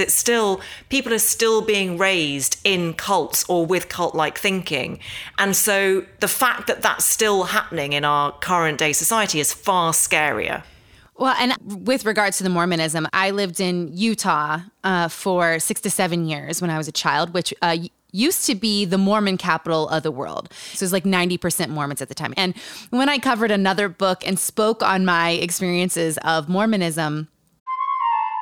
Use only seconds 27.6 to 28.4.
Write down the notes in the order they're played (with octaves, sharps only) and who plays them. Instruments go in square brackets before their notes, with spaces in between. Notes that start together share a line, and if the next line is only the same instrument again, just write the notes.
[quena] C6
C#6
C6
A#5
A5
B5